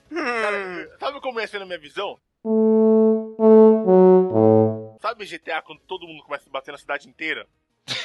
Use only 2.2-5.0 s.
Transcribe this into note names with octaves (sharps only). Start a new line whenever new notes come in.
A3
A3
F#3
A2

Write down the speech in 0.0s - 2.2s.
Cara, sabe como ia ser na minha visão?